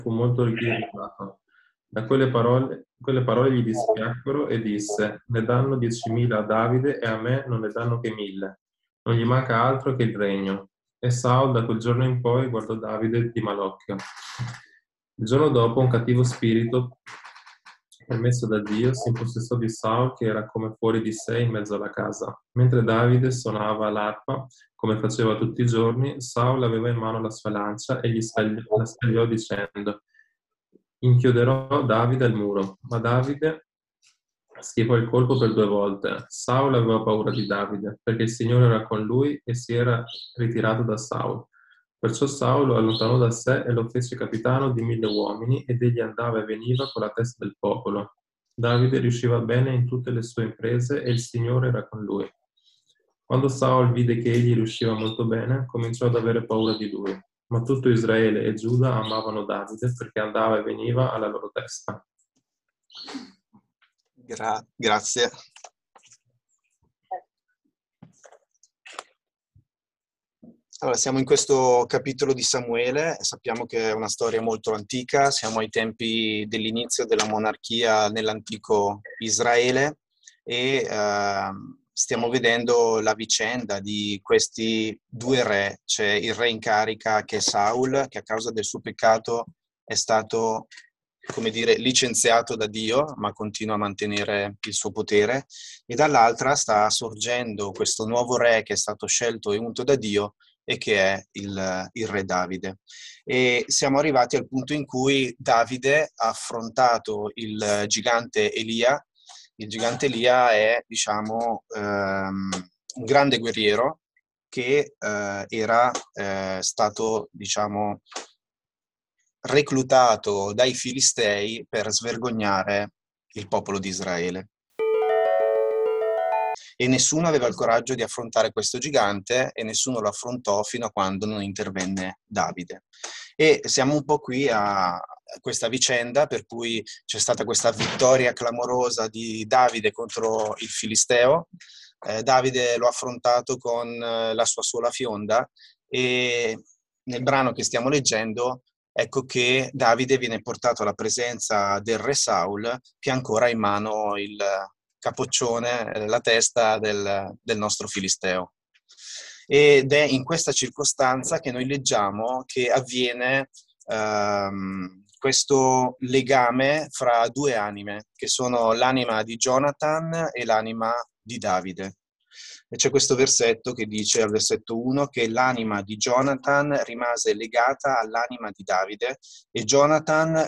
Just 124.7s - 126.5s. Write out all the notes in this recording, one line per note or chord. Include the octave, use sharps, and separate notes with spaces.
A4
B4
F#5
E5
C#5
A4
A4
A4
B4
E5
F#5
A5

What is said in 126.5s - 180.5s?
E nessuno aveva il coraggio di affrontare questo gigante e nessuno lo affrontò fino a quando non intervenne Davide. E siamo un po' qui a, questa vicenda per cui c'è stata questa vittoria clamorosa di Davide contro il Filisteo. Eh, Davide lo ha affrontato con eh, la sua sola fionda e nel brano che stiamo leggendo ecco che Davide viene portato alla presenza del re Saul che ha ancora in mano il capoccione, eh, la testa del, del nostro Filisteo. Ed è in questa circostanza che noi leggiamo che avviene ehm, questo legame fra due anime, che sono l'anima di Jonathan e l'anima di Davide. E c'è questo versetto che dice al versetto 1 che l'anima di Jonathan rimase legata all'anima di Davide e Jonathan